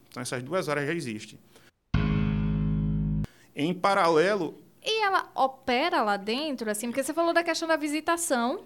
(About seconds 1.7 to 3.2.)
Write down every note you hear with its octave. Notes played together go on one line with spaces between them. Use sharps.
G#1 C#3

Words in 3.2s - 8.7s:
Em paralelo, e ela opera lá dentro, assim, porque você falou da questão da visitação.